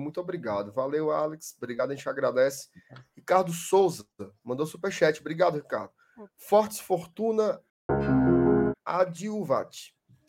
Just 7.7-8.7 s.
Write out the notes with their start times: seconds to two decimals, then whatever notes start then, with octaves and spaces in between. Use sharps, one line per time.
7.89 C#2
8.08 C3
8.27 F3
8.46 G#3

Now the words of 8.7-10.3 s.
Adilvat.